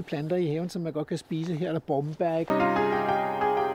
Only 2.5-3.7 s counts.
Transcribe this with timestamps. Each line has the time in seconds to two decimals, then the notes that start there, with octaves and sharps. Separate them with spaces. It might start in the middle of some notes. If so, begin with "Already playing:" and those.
Already playing: C3 G3 C#4 D#4 D#5
2.60 F4 F5
2.76 G#4 G#5
2.92 G4 G5
3.08 G4 G5
3.41 G#4 G#5
3.57 G4 G5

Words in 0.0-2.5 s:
planter i haven, som man godt kan spise. Her er der bombærk,